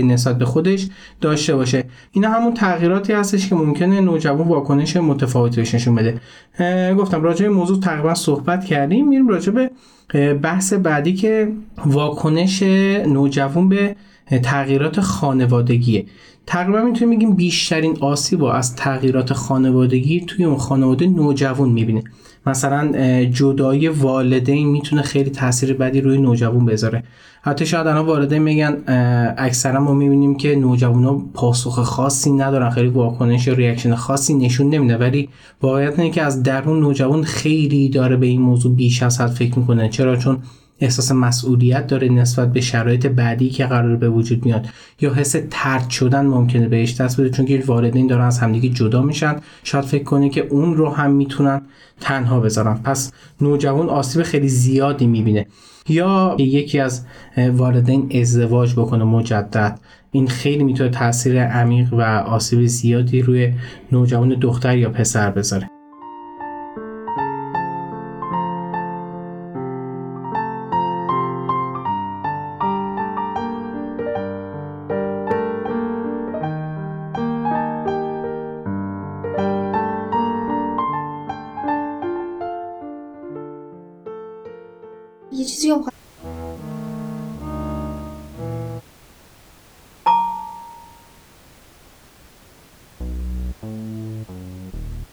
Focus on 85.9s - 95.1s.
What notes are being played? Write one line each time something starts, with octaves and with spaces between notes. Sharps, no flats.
E2 E3
D#3 A3
D2 D#4
A#2 E3
A5 A#5 D6
B1
A2
F#2
D#1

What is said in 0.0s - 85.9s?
نسبت به خودش داشته باشه. اینا همون تغییراتی هستش که ممکنه نوجوان واکنش متفاوتی بهش نشون بده. گفتم راجع به موضوع تقریبا صحبت کردیم. میریم راجع به بحث بعدی که واکنش نوجوان به تغییرات خانوادگیه. تقریبا می‌تونیم بگیم بیشترین آسیب از تغییرات خانوادگی توی اون خانواده نوجوان می‌بینه. مثلا جدایی والدین می‌تونه خیلی تاثیر بدی روی نوجوان بذاره. حتی شاید الان والدین میگن اکثرا ما می‌بینیم که ها پاسخ خاصی ندارن خیلی واکنش یا ریاکشن خاصی نشون نمیده. ولی واقعیت اینه که از درون نوجوان خیلی داره به این موضوع بیش از حد فکر می‌کنه. چرا؟ چون احساس مسئولیت داره نسبت به شرایط بعدی که قرار به وجود میاد. یا حس ترد شدن ممکنه بهش دست بده چون که والدین دارن از همدیگه جدا میشن. شاید فکر کنه که اون رو هم می‌تونن تنها بذارن. پس نوجوان آسیب خیلی زیادی می‌بینه. یا یکی از والدین ازدواج بکنه مجدد. این خیلی می‌تونه تاثیر عمیق و آسیب زیادی روی نوجوان دختر یا پسر بذاره.